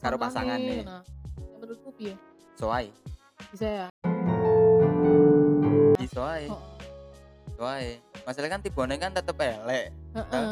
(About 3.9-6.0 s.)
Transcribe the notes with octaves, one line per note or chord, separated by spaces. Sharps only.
F3 G#3 B3
F1 A2 A#5
A5
D3 G3 B3 C4 D4
G#1 F#5
A2 G3 C4 G4